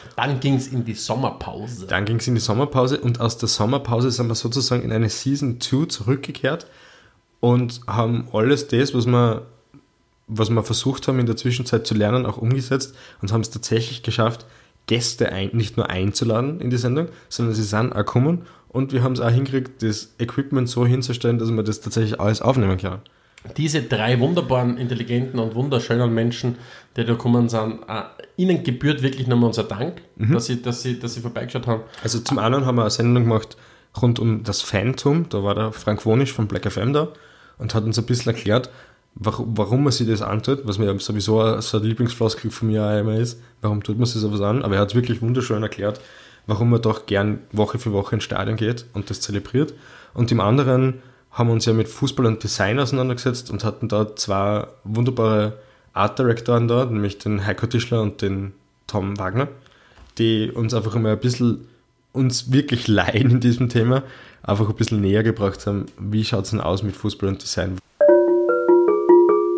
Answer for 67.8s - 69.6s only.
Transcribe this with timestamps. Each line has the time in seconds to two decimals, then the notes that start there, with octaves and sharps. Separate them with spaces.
68.01 D5
68.08 F4 C#5
68.28 F4
68.49 B4
68.68 F4
68.88 G#4
69.09 F4
69.29 G#4